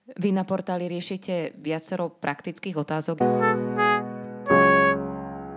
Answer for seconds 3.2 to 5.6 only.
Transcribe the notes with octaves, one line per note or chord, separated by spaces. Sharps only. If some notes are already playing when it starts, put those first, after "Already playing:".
Already playing: B2 G#3 B3 F#4
A4
G#4
C#2 C#3 F#3 C#4 C#5